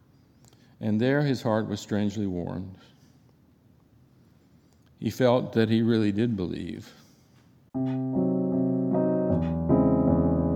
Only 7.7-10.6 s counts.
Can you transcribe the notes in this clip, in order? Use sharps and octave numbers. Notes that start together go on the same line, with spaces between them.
C3
F#3 C4 D#4
C3
F#3 C4 D#4
E2
C#3 G#3 C4 E4
E2